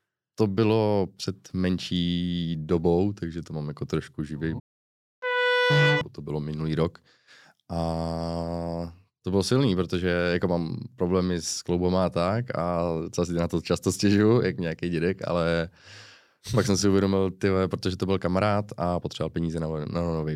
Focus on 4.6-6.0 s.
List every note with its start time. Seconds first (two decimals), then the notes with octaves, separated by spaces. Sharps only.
5.25 B4
5.70 D3